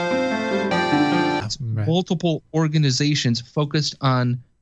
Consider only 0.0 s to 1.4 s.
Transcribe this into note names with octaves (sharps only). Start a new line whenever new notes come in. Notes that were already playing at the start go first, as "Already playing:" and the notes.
Already playing: F3 C5 F5
C4
A3
G3
G3
F3 D5 G5
D3
F3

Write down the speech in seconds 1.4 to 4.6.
Yeah, it's right. multiple organizations focused on